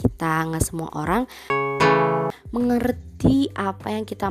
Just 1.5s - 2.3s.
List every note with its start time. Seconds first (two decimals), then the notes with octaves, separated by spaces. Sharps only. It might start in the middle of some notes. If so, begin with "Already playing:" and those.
Already playing: C#3 C#5
1.80 C#3 E3 A3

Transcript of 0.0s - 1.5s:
kita. Gak semua orang